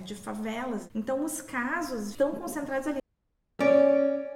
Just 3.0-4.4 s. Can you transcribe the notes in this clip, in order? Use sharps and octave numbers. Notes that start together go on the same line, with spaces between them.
C#4 D5